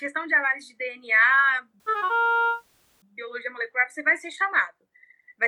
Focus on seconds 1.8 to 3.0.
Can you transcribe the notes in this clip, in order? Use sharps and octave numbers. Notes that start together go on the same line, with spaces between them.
A4
G#4
F#4
A#4